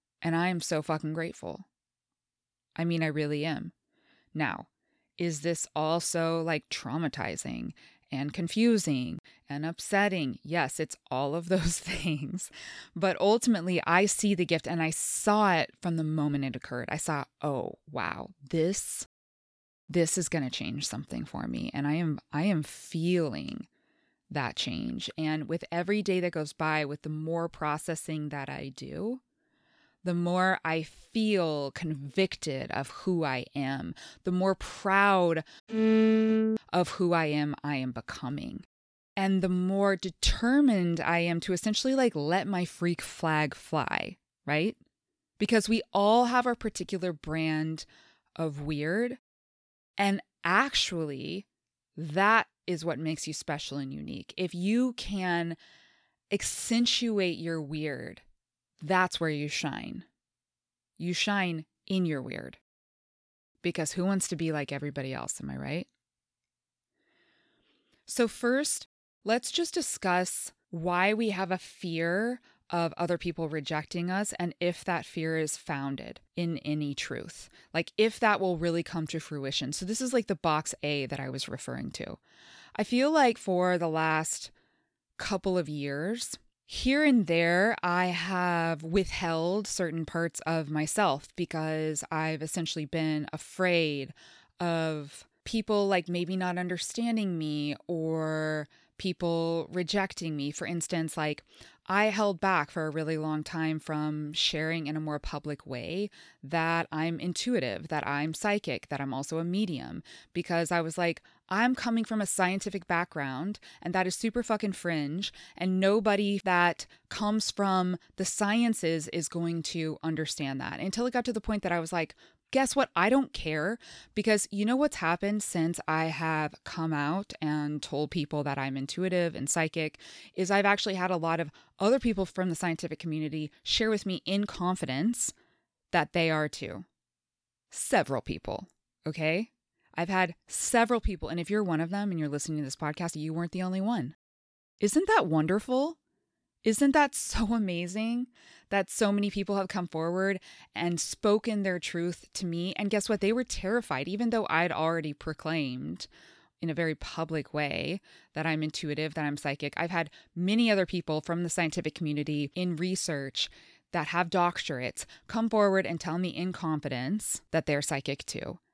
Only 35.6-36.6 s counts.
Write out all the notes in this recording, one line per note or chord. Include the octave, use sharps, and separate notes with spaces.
A3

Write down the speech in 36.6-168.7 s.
of who I am I am becoming. And the more determined I am to essentially like let my freak flag fly, right? Because we all have our particular brand of weird. And actually, that is what makes you special and unique. If you can accentuate your weird, that's where you shine. You shine in your weird. Because who wants to be like everybody else? Am I right? So, first, let's just discuss why we have a fear of other people rejecting us and if that fear is founded in any truth. Like if that will really come to fruition. So this is like the box A that I was referring to. I feel like for the last couple of years, here and there, I have withheld certain parts of myself because I've essentially been afraid of people like maybe not understanding me or people rejecting me. For instance, like I held back for a really long time from sharing in a more public way that I'm intuitive, that I'm psychic, that I'm also a medium, because I was like, I'm coming from a scientific background and that is super fucking fringe. And nobody that comes from the sciences is going to understand that until it got to the point that I was like, guess what? I don't care because you know what's happened since I have come out and told people that I'm intuitive and psychic is I've actually had a lot of other people from the scientific community share with me in confidence that they are too. Several people, okay? I've had several people, and if you're one of them and you're listening to this podcast, you weren't the only one. Isn't that wonderful? Isn't that so amazing that so many people have come forward and spoken their truth to me? And guess what? They were terrified, even though I'd already proclaimed in a very public way that I'm intuitive, that I'm psychic. I've had many other people from the scientific community in research that have doctorates come forward and tell me in confidence that they're psychic too,